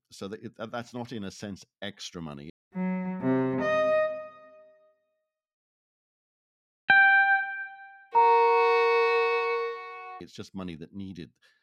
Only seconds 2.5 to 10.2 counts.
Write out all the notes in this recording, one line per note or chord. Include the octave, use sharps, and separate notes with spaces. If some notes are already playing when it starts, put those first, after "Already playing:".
F#3
C3
D#5
G5
F#4 A#4 A#5